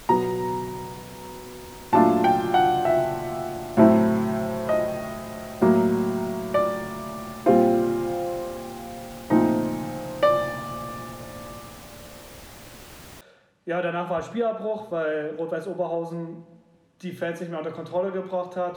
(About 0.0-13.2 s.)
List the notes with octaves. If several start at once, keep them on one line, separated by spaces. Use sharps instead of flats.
B2 F#3 B3 A#5
A#2 F#3 A3 D4 F4 A5
G5
F#5
E5
A2 F#3 A3 C4 E4
D#5
A2 F#3 A#3
D5
A#2 G3 C4 F4
A#2 F3 A3 C4 D#4
D5